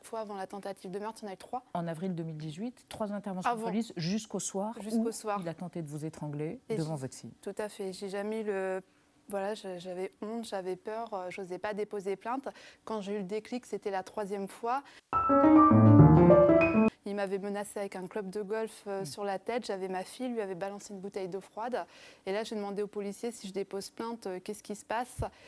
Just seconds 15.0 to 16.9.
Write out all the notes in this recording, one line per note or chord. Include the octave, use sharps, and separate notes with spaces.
E6
C#4
D#4
D6
A2
D4
D#2
F3
D5
E4
D#7
A3